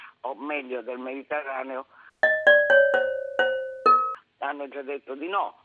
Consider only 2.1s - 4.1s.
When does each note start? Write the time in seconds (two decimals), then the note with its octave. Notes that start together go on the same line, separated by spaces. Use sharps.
2.23 D#5
2.47 D5
2.70 C#5
2.94 C5
3.39 C5
3.86 A#4